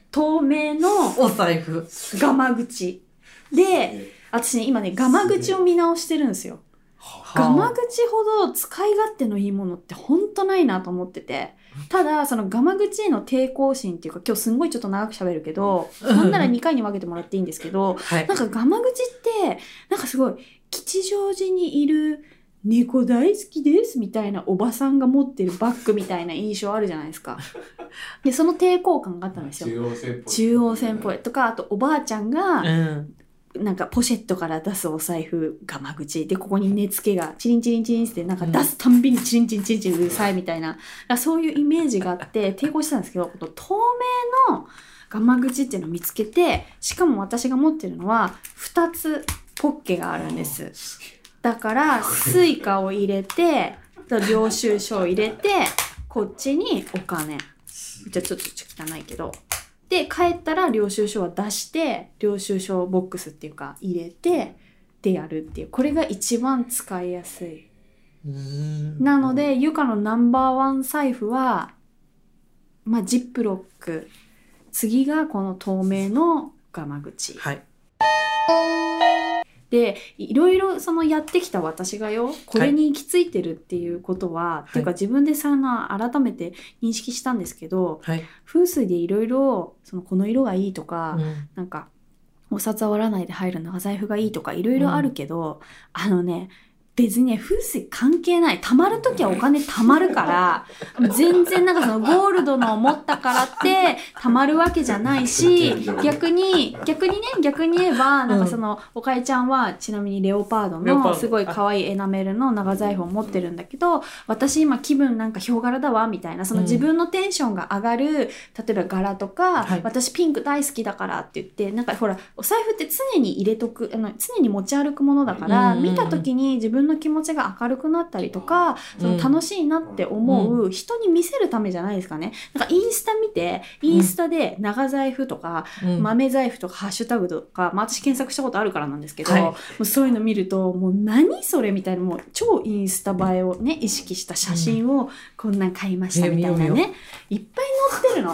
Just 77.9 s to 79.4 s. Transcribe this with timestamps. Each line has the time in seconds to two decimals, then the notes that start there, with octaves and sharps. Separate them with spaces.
78.01 D#5 A5
78.48 E4 D#5
79.01 D#5 F5 F#5 A#5